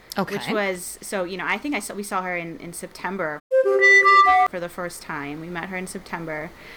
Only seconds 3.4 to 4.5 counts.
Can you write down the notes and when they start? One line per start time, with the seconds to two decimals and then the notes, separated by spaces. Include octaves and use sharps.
3.52 C5
3.65 G4
3.81 B6
4.04 D6
4.26 F#5